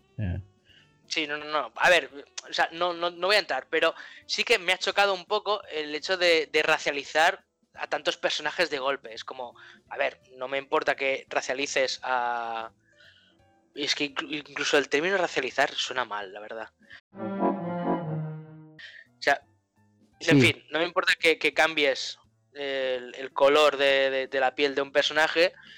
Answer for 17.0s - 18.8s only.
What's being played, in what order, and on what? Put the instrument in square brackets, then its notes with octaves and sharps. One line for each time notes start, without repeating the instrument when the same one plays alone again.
[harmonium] A2 [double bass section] G3
[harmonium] F#3 A#3 C#4 E4
[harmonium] A2 [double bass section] F3
[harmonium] F#3 A#3 C#4 E4
[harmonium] A2 [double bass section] D#3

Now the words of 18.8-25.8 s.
O sea, en fin, no me importa que, que cambies el, el color de, de- de la piel de un personaje,